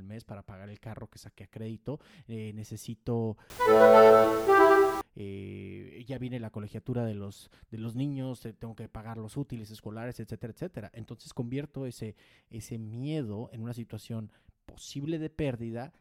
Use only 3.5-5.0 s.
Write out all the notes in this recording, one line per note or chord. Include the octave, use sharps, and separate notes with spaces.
B4
A2 A4
A3
B4
A4
G4
E4
G4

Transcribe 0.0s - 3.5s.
mes para pagar el carro que saqué a crédito, eh, necesito,